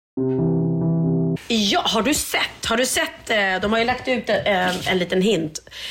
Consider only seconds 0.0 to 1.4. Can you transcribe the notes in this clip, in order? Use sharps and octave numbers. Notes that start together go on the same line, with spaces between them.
C3
E3
C3
E3
C3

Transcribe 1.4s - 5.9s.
Ja, har du sett? Har du sett? eh, De har ju lagt ut eh, en liten hint.